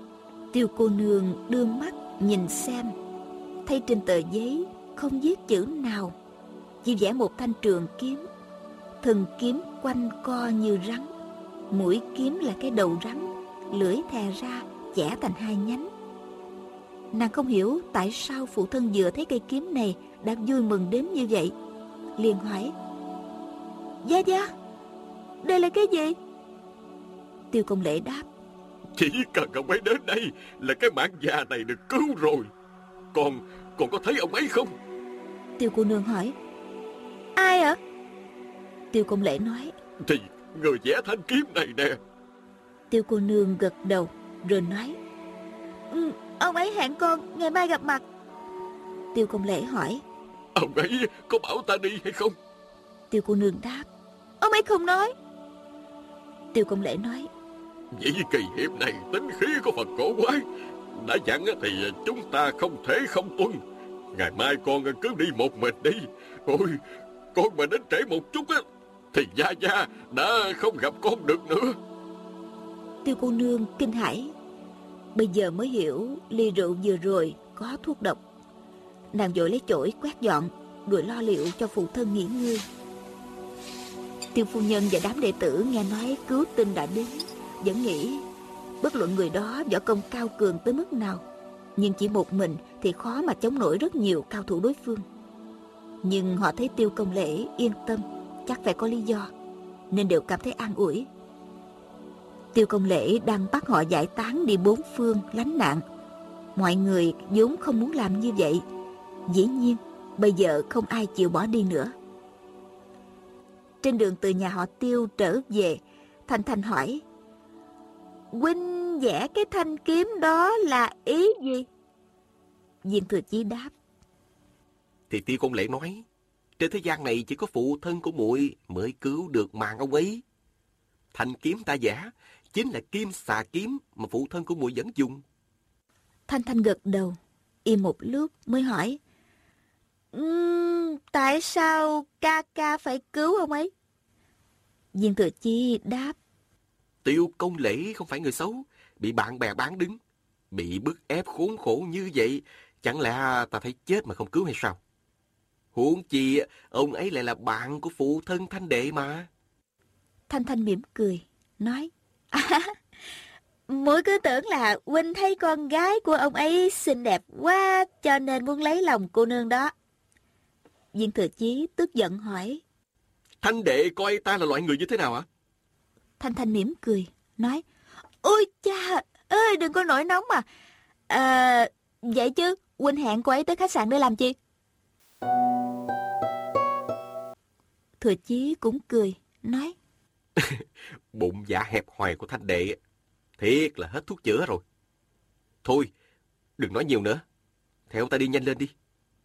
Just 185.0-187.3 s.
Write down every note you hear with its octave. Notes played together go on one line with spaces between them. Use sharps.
B2 G3 B3 F#5
G5
E5
C#5
E5